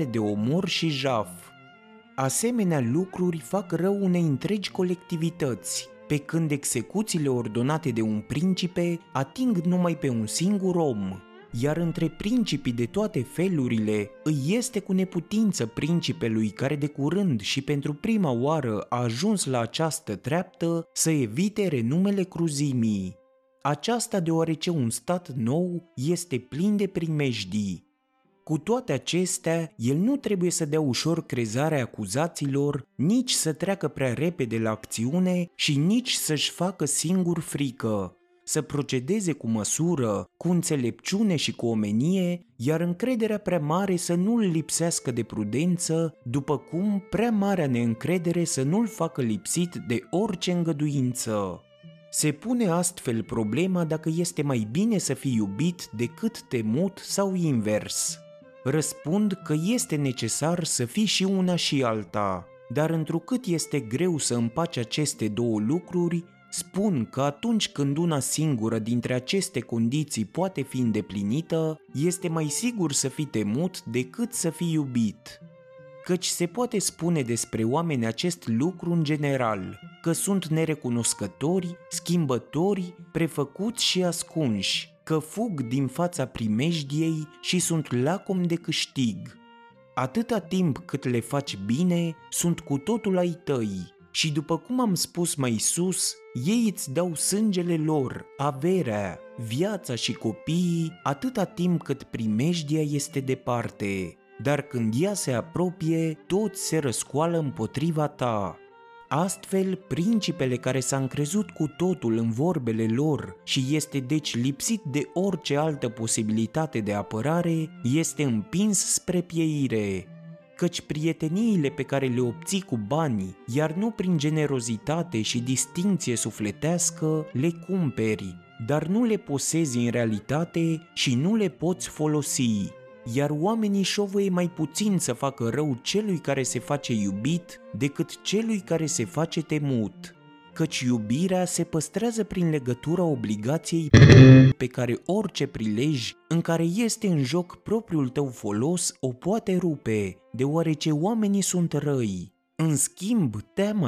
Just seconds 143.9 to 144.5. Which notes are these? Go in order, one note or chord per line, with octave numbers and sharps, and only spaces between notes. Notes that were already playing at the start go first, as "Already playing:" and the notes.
A2
C#3
A2
C3